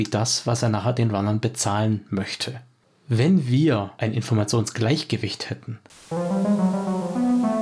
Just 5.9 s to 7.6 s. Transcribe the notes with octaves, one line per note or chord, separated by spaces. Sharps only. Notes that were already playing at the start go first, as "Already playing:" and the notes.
E3
F3
G3
G#3
F#3
G3
F#3
F3
B3
A3